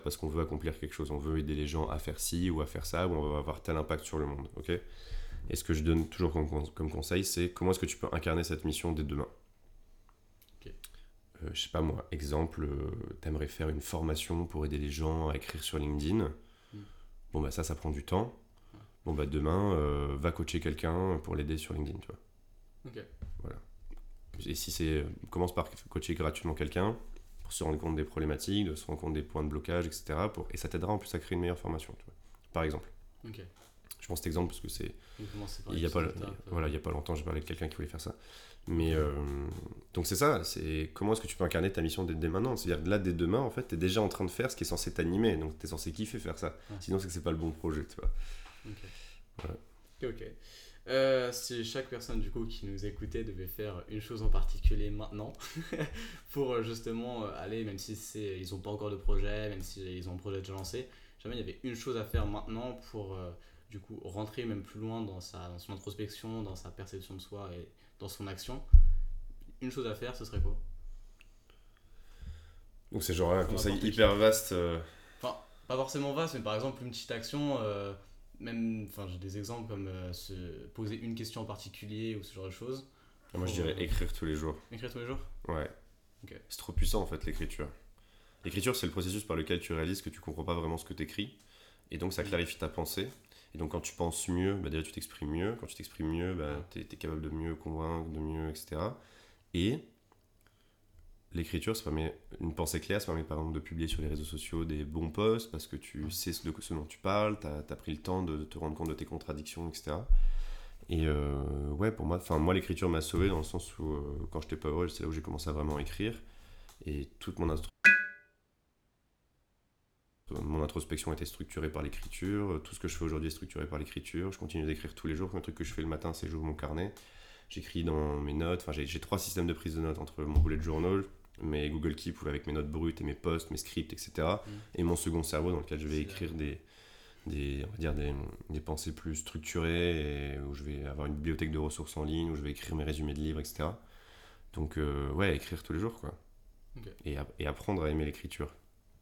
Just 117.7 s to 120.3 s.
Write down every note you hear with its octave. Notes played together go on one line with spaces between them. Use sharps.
F#6 G#6 B6 D#7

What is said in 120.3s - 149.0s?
mon introspection était structurée par l'écriture. Tout ce que je fais aujourd'hui est structuré par l'écriture. Je continue d'écrire tous les jours. Un truc que je fais le matin, c'est j'ouvre mon carnet. J'écris dans mes notes. Enfin, j'ai j'ai trois systèmes de prise de notes entre mon bullet journal, mes Google Keep où avec mes notes brutes et mes posts, mes scripts, etc. Et mon second cerveau dans lequel je vais écrire des, des, on va dire des, des pensées plus structurées et où je vais avoir une bibliothèque de ressources en ligne, où je vais écrire mes résumés de livres, etc. Donc, euh, ouais, écrire tous les jours, quoi. Et, et apprendre à aimer l'écriture.